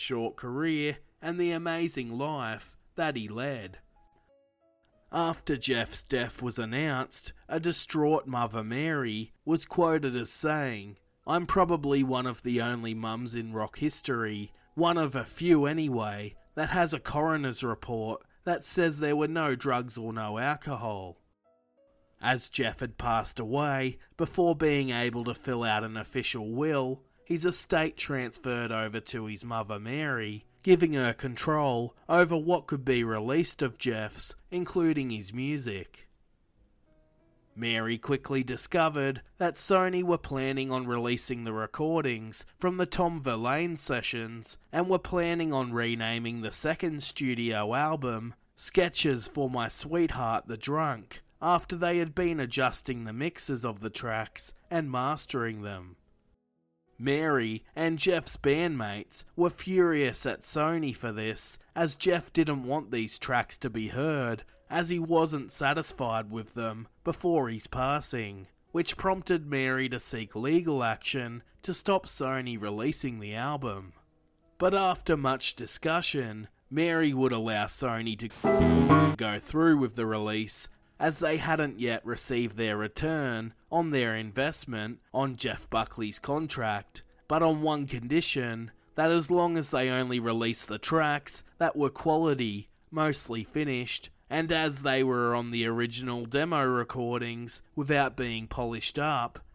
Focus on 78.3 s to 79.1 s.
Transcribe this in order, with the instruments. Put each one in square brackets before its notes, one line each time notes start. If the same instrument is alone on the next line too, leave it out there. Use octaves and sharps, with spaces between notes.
[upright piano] E1 G4 E5
[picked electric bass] E2
[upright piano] C#3
[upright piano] G2 C#6 [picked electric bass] D#3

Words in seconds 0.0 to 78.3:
short career and the amazing life that he led. After Jeff's death was announced, a distraught Mother Mary was quoted as saying, I'm probably one of the only mums in rock history, one of a few anyway, that has a coroner's report that says there were no drugs or no alcohol. As Jeff had passed away, before being able to fill out an official will, his estate transferred over to his mother Mary, giving her control over what could be released of Jeff's, including his music. Mary quickly discovered that Sony were planning on releasing the recordings from the Tom Verlaine sessions and were planning on renaming the second studio album Sketches for My Sweetheart the Drunk after they had been adjusting the mixes of the tracks and mastering them. Mary and Jeff's bandmates were furious at Sony for this, as Jeff didn't want these tracks to be heard as he wasn't satisfied with them before his passing, which prompted Mary to seek legal action to stop Sony releasing the album. But after much discussion, Mary would allow Sony to